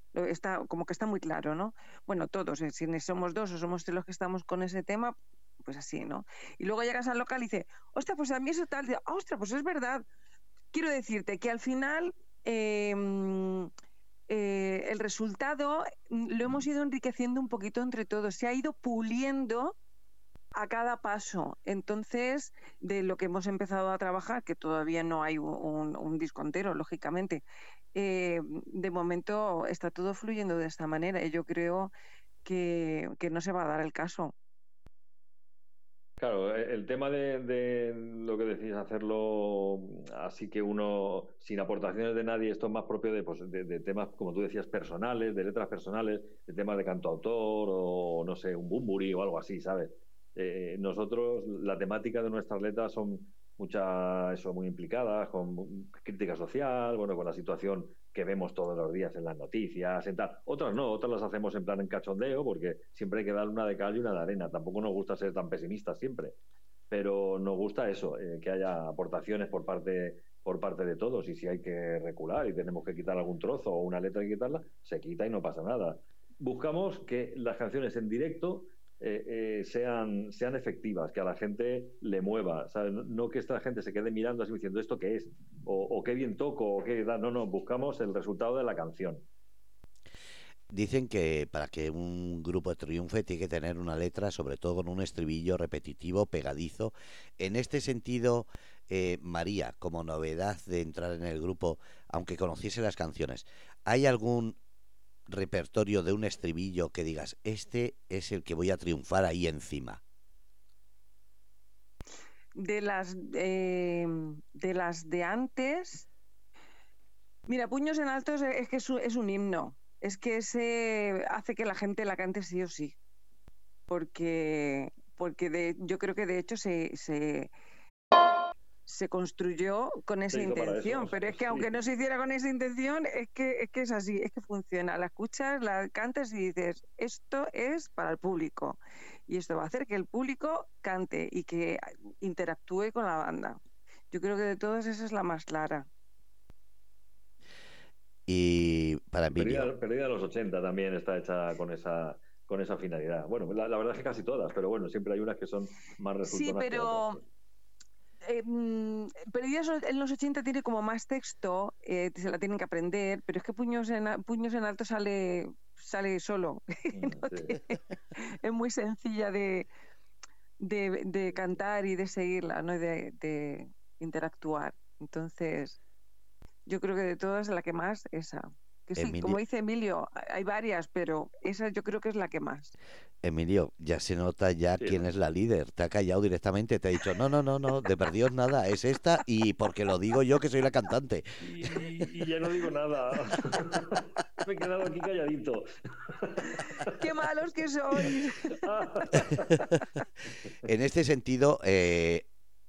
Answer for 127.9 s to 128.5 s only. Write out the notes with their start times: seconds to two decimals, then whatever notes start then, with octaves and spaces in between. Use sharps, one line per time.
128.12 F4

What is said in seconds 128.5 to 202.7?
se construyó con esa intención, pero es que aunque no se hiciera con esa intención, es que, es que es así, es que funciona. La escuchas, la cantas y dices, esto es para el público. Y esto va a hacer que el público cante y que interactúe con la banda. Yo creo que de todas esa es la más clara. Y para mí... Perdida, de los 80 también está hecha con esa con esa finalidad. Bueno, la, verdad es que casi todas, pero bueno, siempre hay unas que son más resultadas. Sí, pero eh, mm, Perdidas en los 80 tiene como más texto, eh, se la tienen que aprender, pero es que Puños en, Puños en Alto sale, sale solo. Es muy sencilla de, de, cantar y de seguirla, ¿no? de, de interactuar. Entonces, yo creo que de todas la que más, esa como dice Emilio, hay varias, pero esa yo creo que es la que más. Emilio, ya se nota ya quién es la líder. Te ha callado directamente, te ha dicho, no, no, no, no, de perdidos nada, es esta y porque lo digo yo que soy la cantante. Y, ya no digo nada. Me he quedado aquí calladito. Qué malos que sois. en este sentido, eh,